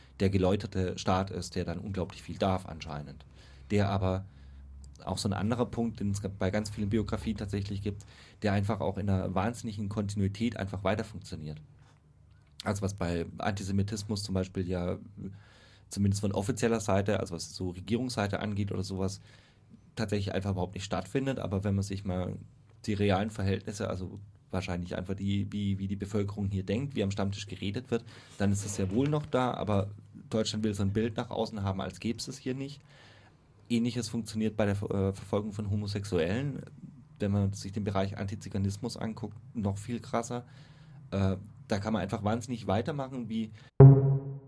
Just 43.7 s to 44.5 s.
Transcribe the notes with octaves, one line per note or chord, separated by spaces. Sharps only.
C#3